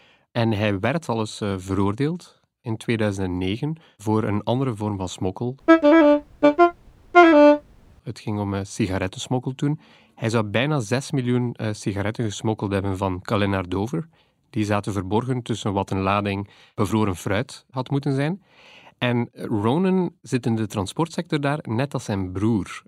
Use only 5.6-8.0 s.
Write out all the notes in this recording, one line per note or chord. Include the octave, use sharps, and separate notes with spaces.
E4
D4
E4
D4
D4
F4
F4
E4
D4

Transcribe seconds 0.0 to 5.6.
En hij werd al eens uh, veroordeeld in 2009 voor een andere vorm van smokkel.